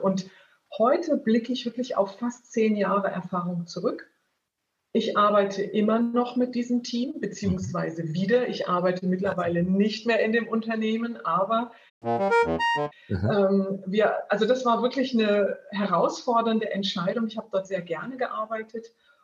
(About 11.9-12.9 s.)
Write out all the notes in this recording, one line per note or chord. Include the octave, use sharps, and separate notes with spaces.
A#2
G3
A#4
E2
A#5
D3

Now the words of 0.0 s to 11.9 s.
Und heute blicke ich wirklich auf fast zehn Jahre Erfahrung zurück. Ich arbeite immer noch mit diesem Team, beziehungsweise wieder. Ich arbeite mittlerweile nicht mehr in dem Unternehmen, aber